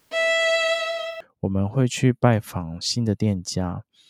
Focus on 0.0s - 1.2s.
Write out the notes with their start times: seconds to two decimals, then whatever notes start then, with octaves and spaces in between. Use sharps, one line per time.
0.13 E5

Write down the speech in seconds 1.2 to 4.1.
我们会去拜访新的店家。